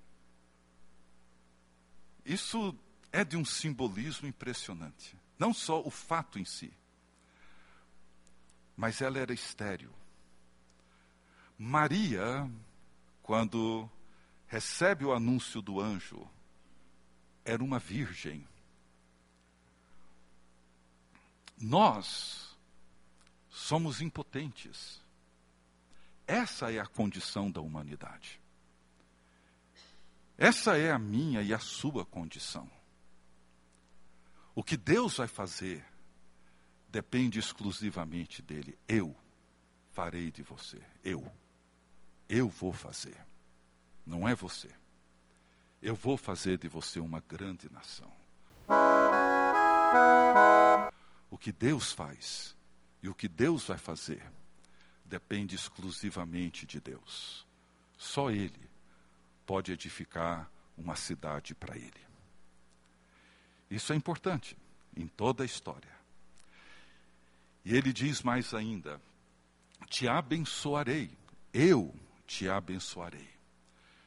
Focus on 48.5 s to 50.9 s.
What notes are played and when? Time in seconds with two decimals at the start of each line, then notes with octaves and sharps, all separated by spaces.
48.69 G#3 C#4 E4 B4
49.10 C#4 F#4 B4 G#5
49.52 E4 G#4 E5 G#5
49.92 B3 E4 B4 F#5
50.34 G#3 E4 B4 F#5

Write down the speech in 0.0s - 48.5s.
Isso é de um simbolismo impressionante. Não só o fato em si, mas ela era estéril. Maria, quando recebe o anúncio do anjo, era uma virgem. Nós somos impotentes. Essa é a condição da humanidade. Essa é a minha e a sua condição. O que Deus vai fazer depende exclusivamente dele. Eu farei de você. Eu. Eu vou fazer. Não é você. Eu vou fazer de você uma grande nação.